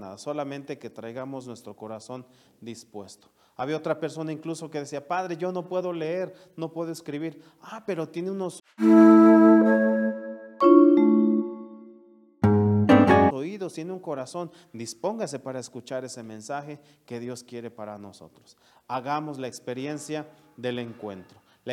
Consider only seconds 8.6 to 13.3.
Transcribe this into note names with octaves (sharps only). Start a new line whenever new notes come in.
A3 E4
C#5
D4 E4 F4 C#5 C#6
A3
G#2
G#2 A3 B3 C4 D4
F#2 G#3 C#4 F#4 D5 G#5